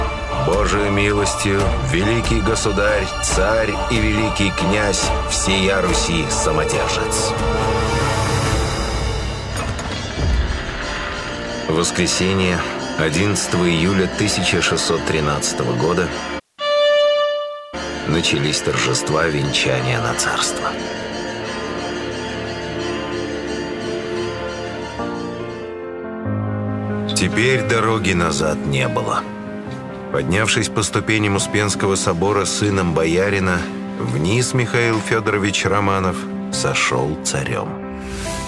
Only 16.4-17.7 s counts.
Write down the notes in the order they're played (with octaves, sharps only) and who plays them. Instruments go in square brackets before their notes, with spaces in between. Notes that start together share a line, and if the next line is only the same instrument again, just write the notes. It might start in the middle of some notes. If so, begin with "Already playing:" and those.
[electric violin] D5